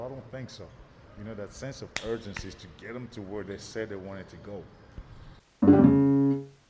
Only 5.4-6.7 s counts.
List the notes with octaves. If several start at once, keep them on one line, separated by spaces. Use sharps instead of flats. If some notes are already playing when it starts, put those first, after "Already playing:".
G2
D3
G3
F2
C#3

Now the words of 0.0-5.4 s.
I don't think so. You know, that sense of urgency is to get them to where they said they wanted to go.